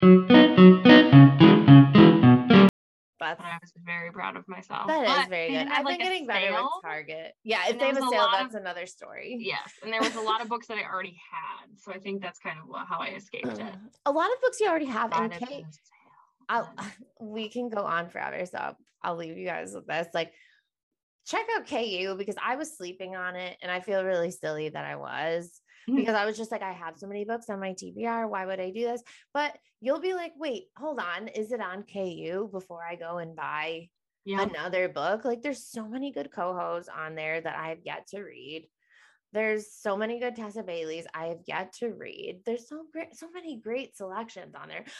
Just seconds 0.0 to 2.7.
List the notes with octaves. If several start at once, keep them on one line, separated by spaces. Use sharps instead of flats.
F#3
B3 D#4
F#3
B3 D#4
C#3
E3 G#3
C#3
E3 G#3
B2
G3 A#3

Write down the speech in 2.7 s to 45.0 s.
That's And I was very proud of myself. that is But very good. I've like, been getting better sale. with Target. Yeah, if they have a was a sale, that's of- another story. Yes, and there was a lot of books that I already had, so I think that's kind of how I escaped it. a lot of books you already have. And Got it Kate, in a sale. I'll, we can go on forever. So I'll, I'll leave you guys with this. Like, check out KU because I was sleeping on it and I feel really silly that I was Mhm. because I was just like, I have so many books on my TBR. Why would I do this? But you'll be like, wait, hold on. Is it on KU before I go and buy Yeah, another book? Like, there's so many good CoHos on there that I have yet to read. There's so many good Tessa Baileys I have yet to read. There's so great, so many great selections on there.